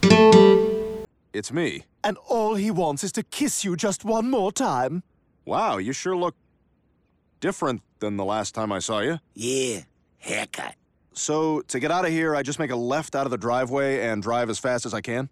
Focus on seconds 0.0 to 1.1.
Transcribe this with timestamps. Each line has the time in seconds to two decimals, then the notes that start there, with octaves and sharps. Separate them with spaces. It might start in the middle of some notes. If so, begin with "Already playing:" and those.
0.03 G3
0.10 A3
0.32 G3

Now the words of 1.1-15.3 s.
it's me. And all he wants is to kiss you just one more time. Wow, you sure look different than the last time I saw you. Yeah, haircut. So, to get out of here, I just make a left out of the driveway and drive as fast as I can?